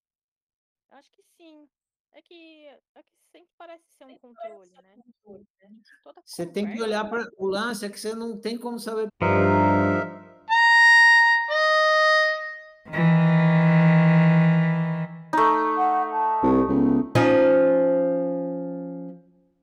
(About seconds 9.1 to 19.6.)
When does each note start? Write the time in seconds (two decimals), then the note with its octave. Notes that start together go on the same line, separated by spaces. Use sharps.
9.22 G2 F3 D#4 A#4 E5
10.50 A#5
11.50 D#5
12.90 D#3 E3
15.33 A3 D#4
15.78 F#5
16.12 A5
16.43 C2
16.68 C#2 B3
17.15 F3 C#4 D#4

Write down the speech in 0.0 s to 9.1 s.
Eu acho que sim. É que, é que sempre parece ser um controle, né? Toda você tem que olhar para o lance é que você não tem como saber